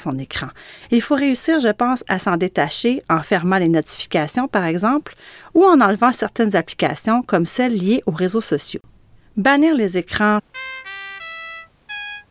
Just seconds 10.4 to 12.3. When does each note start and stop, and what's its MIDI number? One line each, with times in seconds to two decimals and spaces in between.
10.55 10.80 72
10.86 11.17 67
11.20 11.63 76
11.90 12.18 80